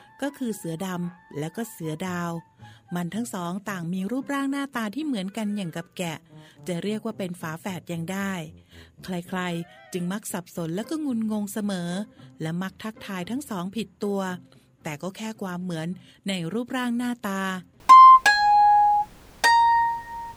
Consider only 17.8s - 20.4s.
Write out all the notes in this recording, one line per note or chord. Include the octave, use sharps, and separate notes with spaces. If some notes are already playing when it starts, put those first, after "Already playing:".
C6
G#5
A#5